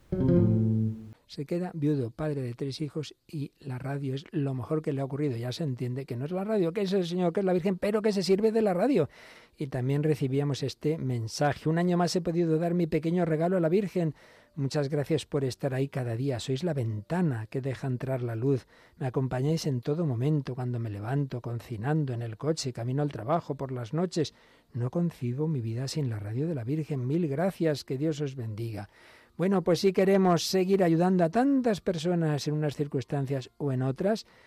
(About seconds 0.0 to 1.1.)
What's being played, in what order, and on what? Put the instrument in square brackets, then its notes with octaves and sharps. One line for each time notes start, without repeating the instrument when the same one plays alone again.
[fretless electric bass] F#3
C3
F3
A2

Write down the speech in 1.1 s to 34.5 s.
Se queda viudo, padre de tres hijos y la radio es lo mejor que le ha ocurrido. Ya se entiende que no es la radio, que es el Señor, que es la Virgen, pero que se sirve de la radio. Y también recibíamos este mensaje. Un año más he podido dar mi pequeño regalo a la Virgen. Muchas gracias por estar ahí cada día. Sois la ventana que deja entrar la luz. Me acompañáis en todo momento, cuando me levanto, cocinando, en el coche, camino al trabajo, por las noches. No concibo mi vida sin la radio de la Virgen. Mil gracias, que Dios os bendiga. Bueno, pues si queremos seguir ayudando a tantas personas en unas circunstancias o en otras,